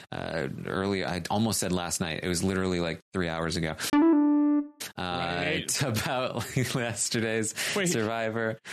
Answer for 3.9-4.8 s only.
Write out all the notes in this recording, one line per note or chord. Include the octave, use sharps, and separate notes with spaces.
D4
E4
D4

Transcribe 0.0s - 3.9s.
uh, earlier. I almost said last night. It was literally like three hours ago.